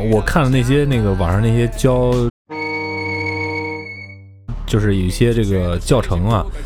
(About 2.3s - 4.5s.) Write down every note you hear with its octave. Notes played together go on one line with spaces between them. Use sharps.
G2 D#3 C#7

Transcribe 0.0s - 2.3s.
我看了那些那个网上那些教，